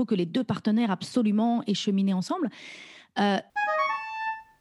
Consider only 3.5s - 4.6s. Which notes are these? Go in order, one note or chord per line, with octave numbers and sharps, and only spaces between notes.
G#5
D#5
C#6
A5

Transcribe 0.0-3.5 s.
que les deux partenaires absolument aient cheminé ensemble? Euh,